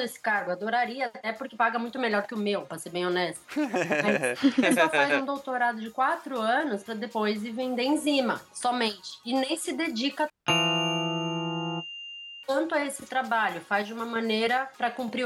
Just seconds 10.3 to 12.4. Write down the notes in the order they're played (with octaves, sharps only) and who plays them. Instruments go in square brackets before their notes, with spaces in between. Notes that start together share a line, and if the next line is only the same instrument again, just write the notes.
[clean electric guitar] E3 F3 [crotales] F7